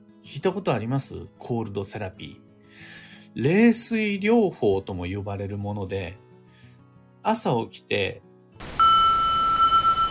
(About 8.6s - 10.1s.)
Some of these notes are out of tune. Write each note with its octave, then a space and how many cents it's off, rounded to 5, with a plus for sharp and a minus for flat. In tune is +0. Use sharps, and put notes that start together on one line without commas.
E6 +20
E6 +30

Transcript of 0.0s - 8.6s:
聞いたことあります？コールドセラピー。冷水療法とも呼ばれるもので、朝起きて